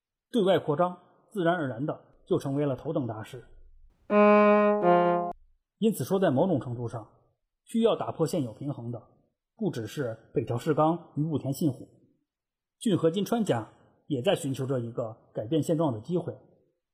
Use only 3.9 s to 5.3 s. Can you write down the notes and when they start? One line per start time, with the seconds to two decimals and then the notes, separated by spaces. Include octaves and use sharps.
4.11 G#3
4.83 F3